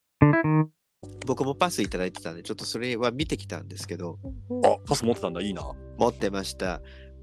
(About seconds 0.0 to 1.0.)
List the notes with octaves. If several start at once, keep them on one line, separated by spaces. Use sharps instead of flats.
D3
E4
D#3